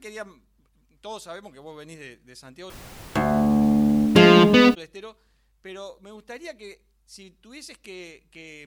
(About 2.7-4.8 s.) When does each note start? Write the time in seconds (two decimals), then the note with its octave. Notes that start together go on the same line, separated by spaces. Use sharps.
3.15 D2
4.16 F3 G#3
4.54 B3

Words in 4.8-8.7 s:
del Estero, pero me gustaría que si tuvieses que, que,